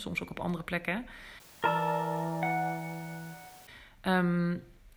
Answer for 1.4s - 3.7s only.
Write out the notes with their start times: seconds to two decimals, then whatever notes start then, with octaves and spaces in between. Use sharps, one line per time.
1.64 E3 A#4 D5 A5 A#5 E6 F6
2.43 F#5